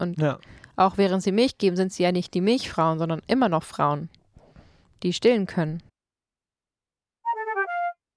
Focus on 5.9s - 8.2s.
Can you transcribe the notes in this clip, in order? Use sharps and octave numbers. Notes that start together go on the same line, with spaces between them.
A#5
A4
A4
G4
F5